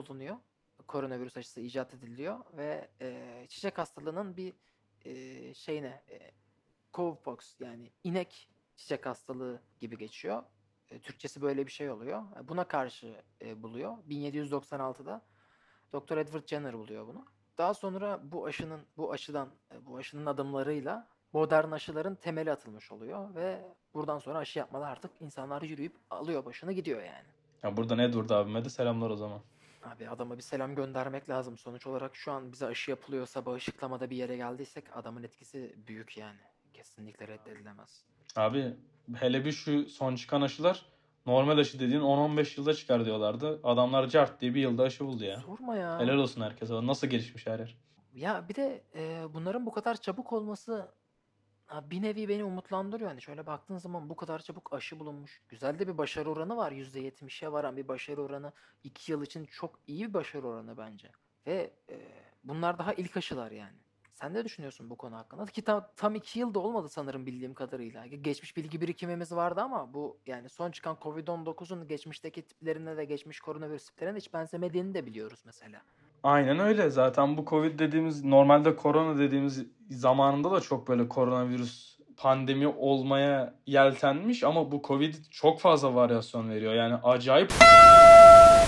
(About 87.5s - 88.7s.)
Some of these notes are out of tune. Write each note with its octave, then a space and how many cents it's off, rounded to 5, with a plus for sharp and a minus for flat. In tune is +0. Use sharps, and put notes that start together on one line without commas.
E5 +35